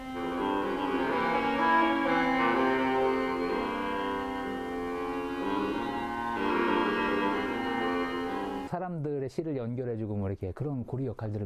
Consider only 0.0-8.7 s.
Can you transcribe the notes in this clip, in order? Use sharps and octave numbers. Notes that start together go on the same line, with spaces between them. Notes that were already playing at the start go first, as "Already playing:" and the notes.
Already playing: C4
F2
E2
F2
G2
F2 C#4
G2
F2
C3
E3 A#3
C#4
E4
C#4
E3 C4
A#2
C3 C4
C3
F2
F2
F2
G2 A#3
C4
F2
C#4
G2
G#2
A#2
G2 A#3
F2
G2
G#2
G2
E2
G2
G#2 C4
A#2
A#2
F2
F2
G2 C#4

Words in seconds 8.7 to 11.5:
사람들의 시를 연결해주고 뭐 이렇게 그런 고리 역할들을